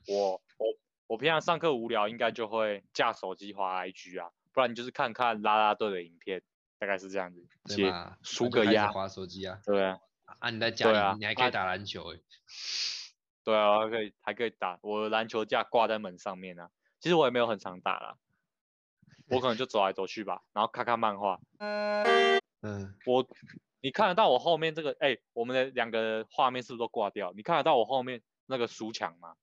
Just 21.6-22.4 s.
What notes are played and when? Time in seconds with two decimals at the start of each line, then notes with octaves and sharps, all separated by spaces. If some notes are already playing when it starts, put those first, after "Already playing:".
Already playing: G#3
22.05 A#3 G4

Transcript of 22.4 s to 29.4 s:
嗯，我你看得到我后面这个，哎、我们的两个画面是不是都挂掉？你看得到我后面那个书墙吗？